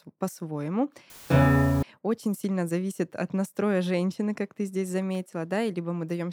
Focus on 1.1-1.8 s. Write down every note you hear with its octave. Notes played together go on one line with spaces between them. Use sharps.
E2 C#3 E3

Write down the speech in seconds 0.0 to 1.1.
по-своему.